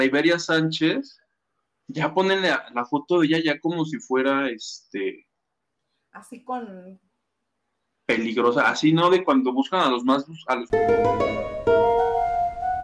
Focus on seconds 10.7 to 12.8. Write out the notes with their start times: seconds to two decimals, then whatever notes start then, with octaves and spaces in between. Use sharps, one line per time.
10.73 A4 F5
10.88 A#4
10.96 F5
11.04 B4
11.20 C#5 D#5 E5
11.67 A#4 E5
11.82 F5
11.98 F#5
12.14 F5
12.61 F#5